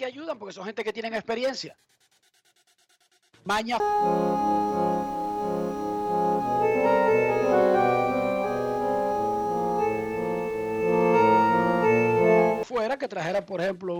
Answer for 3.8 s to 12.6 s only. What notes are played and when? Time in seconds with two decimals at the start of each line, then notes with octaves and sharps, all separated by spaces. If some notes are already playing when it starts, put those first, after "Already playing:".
Already playing: G#4 G#5
4.00 F3 G#3 C#4
4.35 G#2
4.68 F3 G#3 C#4
5.02 G#2
5.36 F3 G#3 C#4
5.70 G#2
6.04 F3 G#3 C#4
6.38 B2 G#4 G#5
6.60 A4 A5
6.71 G3 C4
6.83 A#4 A#5
7.05 B2 A4 A5
7.28 G#4 G#5
7.40 G3 C4
7.51 F#4 F#5
7.73 B2 G4 G5
8.08 G3 C4
8.42 B2 G#4 G#5
8.76 G3 C4
9.10 A2
9.44 F3 A#3
9.78 A2 A4 A5
10.12 F3 A#3
10.46 A2
10.80 F3 A#3
11.13 A2 A#4 A#5
11.48 F3 A#3
11.81 A#2 A4 A5
12.15 F3
12.20 A3 A5
12.37 G#5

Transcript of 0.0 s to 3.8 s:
que ayudan porque son gente que tienen experiencia. Maña